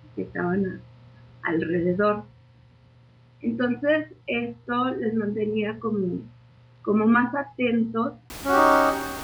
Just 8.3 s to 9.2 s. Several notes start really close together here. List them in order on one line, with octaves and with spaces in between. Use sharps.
C#4 F#4 G4 D#4